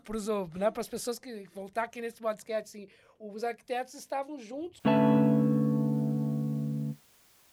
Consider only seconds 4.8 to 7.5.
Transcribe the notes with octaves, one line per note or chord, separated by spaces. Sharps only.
D3 A3 C#4 B4 E5 A5